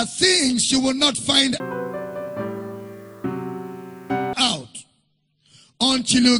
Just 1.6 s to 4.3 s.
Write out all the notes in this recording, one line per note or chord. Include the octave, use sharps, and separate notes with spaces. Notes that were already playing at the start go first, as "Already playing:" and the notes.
Already playing: C3 F#3 C5
B4
D5
D5
A2 G3 D5
C3 F#3
C3 G3 F#5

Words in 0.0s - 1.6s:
things you will not find